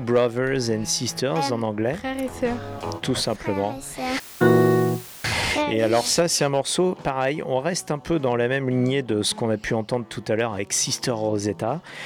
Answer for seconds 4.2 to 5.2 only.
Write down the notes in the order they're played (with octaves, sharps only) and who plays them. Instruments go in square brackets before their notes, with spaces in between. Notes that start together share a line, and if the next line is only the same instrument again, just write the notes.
[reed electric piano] A#2 E3 [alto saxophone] F#4